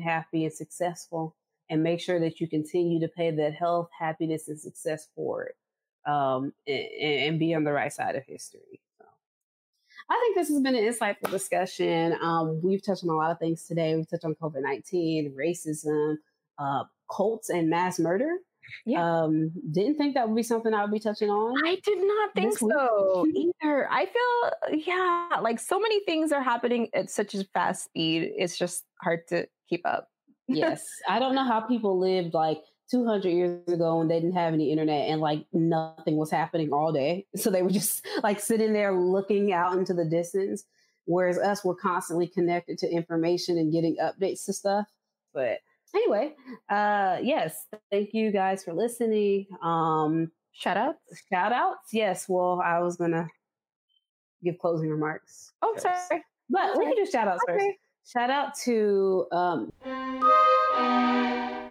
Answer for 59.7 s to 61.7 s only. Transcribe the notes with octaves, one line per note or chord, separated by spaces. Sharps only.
C4
C5 D#5 D#6
B3 D#4 G4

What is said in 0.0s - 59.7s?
happy and successful and make sure that you continue to pay that health, happiness, and success forward um, and, and, be on the right side of history. I think this has been an insightful discussion. Um, we've touched on a lot of things today. We've touched on COVID 19, racism, uh, cults, and mass murder. Yeah. Um, didn't think that would be something I would be touching on. I did not think so either. I feel, yeah, like so many things are happening at such a fast speed. It's just hard to keep up yes. I don't know how people lived like 200 years ago when they didn't have any internet and like nothing was happening all day. So they were just like sitting there looking out into the distance. Whereas us, we're constantly connected to information and getting updates to stuff. But anyway, uh, yes, thank you guys for listening. Um, shout outs. Shout outs. Yes. Well, I was going to give closing remarks. Oh, first. sorry. But we can do shout outs okay. first. Shout out to um,